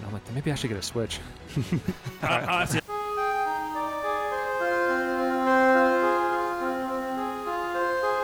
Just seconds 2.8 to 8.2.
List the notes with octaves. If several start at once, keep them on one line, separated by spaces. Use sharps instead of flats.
G#4
G5
D#4
D5
G#4
C5
F4
C4
C4
C5
F4
G#4
F4
C4
C4
G#4
F4
C5
G#4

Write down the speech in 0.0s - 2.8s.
And I'm like, maybe I should get a Switch. I- honestly,